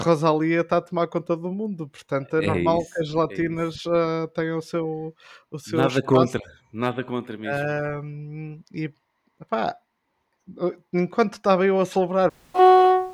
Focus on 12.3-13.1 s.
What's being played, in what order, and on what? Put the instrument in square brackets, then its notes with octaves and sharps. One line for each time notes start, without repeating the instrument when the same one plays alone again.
[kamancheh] F#4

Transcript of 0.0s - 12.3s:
Rosalia está a tomar conta do mundo, portanto é, É normal isso, que as é latinas ah, tenham o seu, o seu Nada espaço. contra. Nada contra mesmo. E epá, enquanto estava eu a celebrar